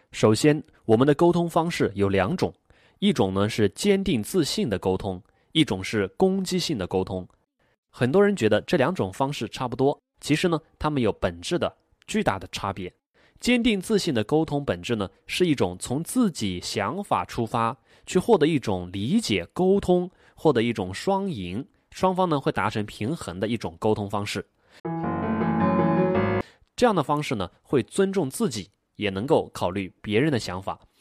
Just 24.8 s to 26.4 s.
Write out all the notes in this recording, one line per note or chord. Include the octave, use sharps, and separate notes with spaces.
E3
F#1
A3
E3
F#2
E3
F#3
G#1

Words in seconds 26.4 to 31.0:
这样的方式呢，会尊重自己，也能够考虑别人的想法，